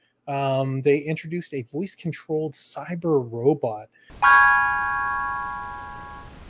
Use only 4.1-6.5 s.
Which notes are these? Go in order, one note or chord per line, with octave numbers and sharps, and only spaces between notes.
G#5 B5 C#6 F6 G6 G#6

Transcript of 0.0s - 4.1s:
Um, they introduced a voice controlled cyber robot.